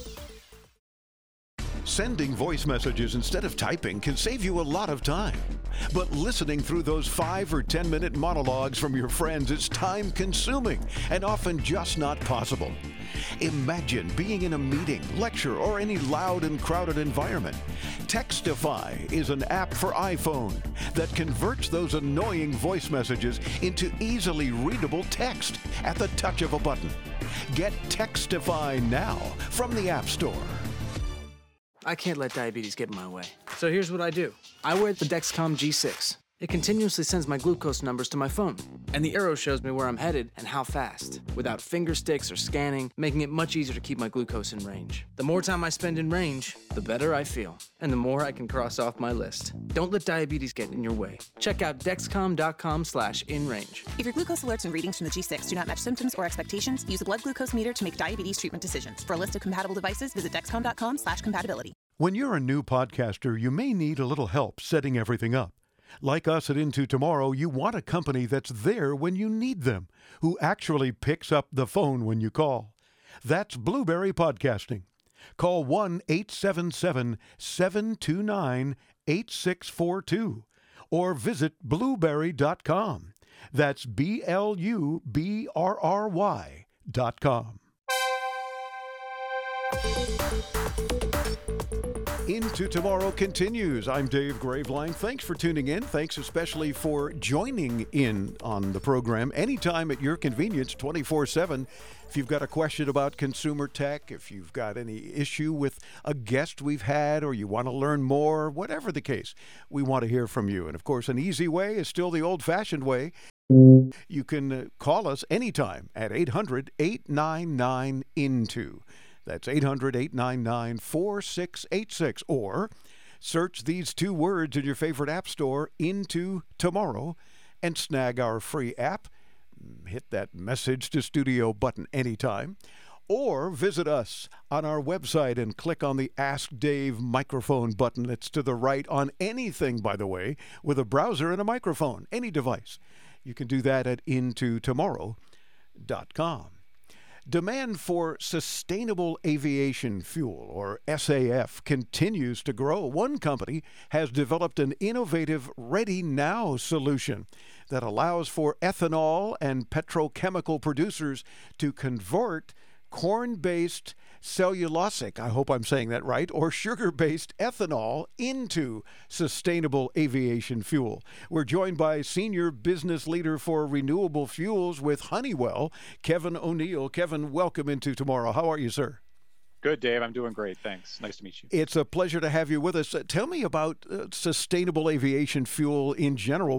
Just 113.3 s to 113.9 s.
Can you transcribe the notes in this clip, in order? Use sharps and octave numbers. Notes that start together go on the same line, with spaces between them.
C3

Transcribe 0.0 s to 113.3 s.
Sending voice messages instead of typing can save you a lot of time. But listening through those five or 10 minute monologues from your friends is time consuming and often just not possible. Imagine being in a meeting, lecture, or any loud and crowded environment. Textify is an app for iPhone that converts those annoying voice messages into easily readable text at the touch of a button. Get Textify now from the App Store. I can't let diabetes get in my way. So here's what I do I wear the Dexcom G6. It continuously sends my glucose numbers to my phone, and the arrow shows me where I'm headed and how fast, without finger sticks or scanning, making it much easier to keep my glucose in range. The more time I spend in range, the better I feel, and the more I can cross off my list. Don't let diabetes get in your way. Check out dexcom.com slash in range. If your glucose alerts and readings from the G6 do not match symptoms or expectations, use a blood glucose meter to make diabetes treatment decisions. For a list of compatible devices, visit dexcom.com slash compatibility. When you're a new podcaster, you may need a little help setting everything up. Like us at Into Tomorrow, you want a company that's there when you need them, who actually picks up the phone when you call. That's Blubrry Podcasting. Call 1 877 729 8642 or visit blubrry.com. That's B L U B R R Y dot com. Into Tomorrow continues. I'm Dave Graveline. Thanks for tuning in. Thanks especially for joining in on the program anytime at your convenience, 24 7. If you've got a question about consumer tech, if you've got any issue with a guest we've had, or you want to learn more, whatever the case, we want to hear from you. And of course, an easy way is still the old fashioned way.